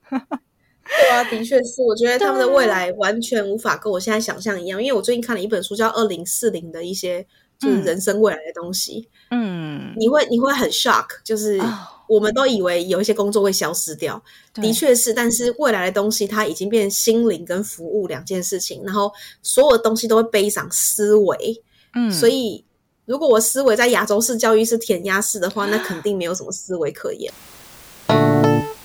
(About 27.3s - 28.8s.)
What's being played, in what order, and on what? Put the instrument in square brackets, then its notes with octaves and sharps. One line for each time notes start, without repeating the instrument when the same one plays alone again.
[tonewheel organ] A#2 [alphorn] D3 [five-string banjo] A3 F#4
[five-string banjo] A4